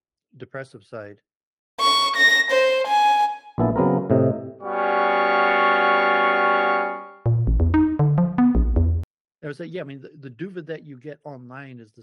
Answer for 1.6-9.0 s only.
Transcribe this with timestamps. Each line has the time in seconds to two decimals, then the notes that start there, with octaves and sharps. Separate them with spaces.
1.80 C#6
2.16 A#6
2.51 C5
2.87 G#5
3.58 A#1 A#2 B3 E4 A5
3.76 C#3 F#3 B3 C4 A#4
4.10 A2 C3 D#5
4.62 G3 B3 C#4 F#4 F5 C#6
7.26 A#2
7.47 A1
7.60 E2
7.74 D#4
7.99 D3
8.18 F3
8.38 B3
8.55 A#1
8.76 E2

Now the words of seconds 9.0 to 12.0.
I was like, yeah, I mean, the, the duvid that you get online is the